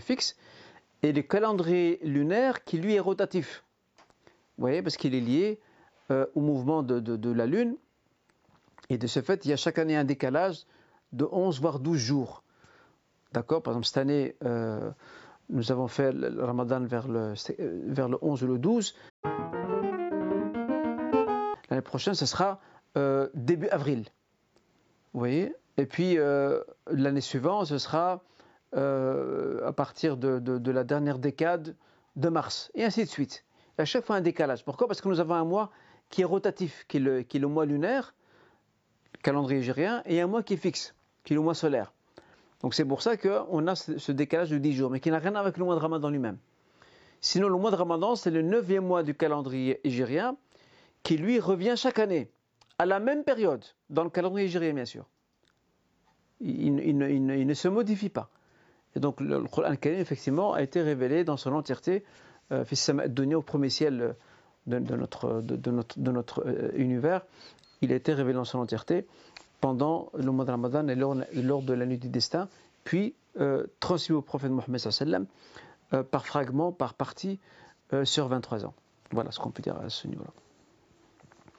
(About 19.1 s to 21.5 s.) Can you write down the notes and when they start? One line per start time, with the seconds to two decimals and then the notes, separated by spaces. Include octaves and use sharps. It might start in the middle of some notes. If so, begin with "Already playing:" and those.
19.24 D#3 G#4
19.38 E3
19.53 F3 A#4
19.63 F#3
19.68 G3 A4
19.82 G#3 G4
19.92 F#4
19.97 F4
20.11 G3 D#4
20.21 F#3
20.30 G3
20.39 G#3
20.54 A#3
20.68 C4 D#4
20.84 A#3
20.98 B3 D#4
21.12 C4 A4
21.27 B3 G#4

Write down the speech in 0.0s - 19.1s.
fixe, et le calendrier lunaire, qui lui est rotatif. Voyez, parce qu'il est lié euh, au mouvement de, la Lune. Et de ce fait, il y a chaque année un décalage de 11 voire 12 jours. D'accord? Par exemple, cette année, euh, nous avons fait le ramadan vers le, vers le 11 ou le 12.